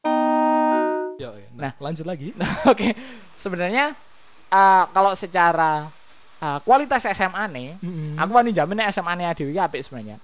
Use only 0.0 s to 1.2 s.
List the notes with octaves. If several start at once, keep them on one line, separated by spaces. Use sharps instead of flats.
B3 D#4 G5 A#5
F#4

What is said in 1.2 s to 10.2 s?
Iya, iya. Nah, Nah, lanjut lagi. Oke, sebenarnya uh, kalau secara uh, kualitas SMA nih, Mm-mm. aku wani jamin nih SMA nih Adewi apik sebenarnya.